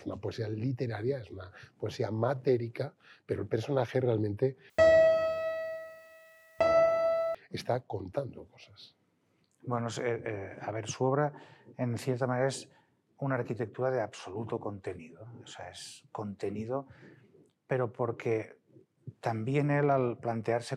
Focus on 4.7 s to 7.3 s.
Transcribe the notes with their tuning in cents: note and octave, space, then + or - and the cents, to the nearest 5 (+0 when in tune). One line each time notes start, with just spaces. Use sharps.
E5 -35
E5 +0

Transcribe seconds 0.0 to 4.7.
una poesía literaria, es una poesía matérica, pero el personaje realmente